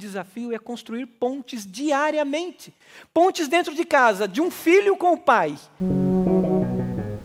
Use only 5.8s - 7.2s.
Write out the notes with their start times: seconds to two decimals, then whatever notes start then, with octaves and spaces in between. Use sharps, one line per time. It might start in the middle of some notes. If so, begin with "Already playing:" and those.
Already playing: F#3
5.90 C#3
6.26 E3
6.43 D#3
6.62 B2
6.79 B2
6.97 G#2